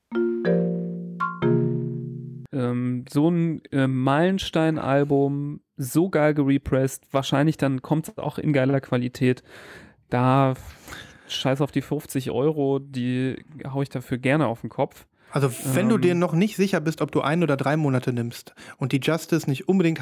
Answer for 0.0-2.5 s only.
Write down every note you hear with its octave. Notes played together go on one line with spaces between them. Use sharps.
A#3 F4
F3 G4 A#4 C5 D5
C6 C#6 F6
C3 D#3 E3 A#3 F4 G#4